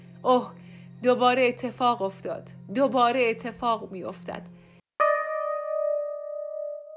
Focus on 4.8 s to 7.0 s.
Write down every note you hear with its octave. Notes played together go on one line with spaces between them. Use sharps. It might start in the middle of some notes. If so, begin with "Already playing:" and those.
D5 D#5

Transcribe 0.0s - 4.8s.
اوه دوباره اتفاق افتاد دوباره اتفاق میافتد.